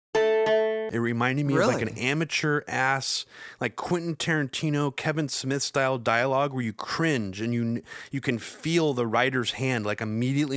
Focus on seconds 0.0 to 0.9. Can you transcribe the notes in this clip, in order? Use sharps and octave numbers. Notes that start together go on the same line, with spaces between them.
A3 A4
A3